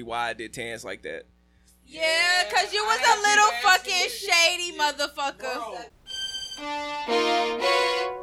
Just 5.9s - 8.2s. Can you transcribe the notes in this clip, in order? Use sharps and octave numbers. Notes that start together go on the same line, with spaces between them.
G6
D4
A#3 D#4 F4 A#4
F4 F#4 B4 C#5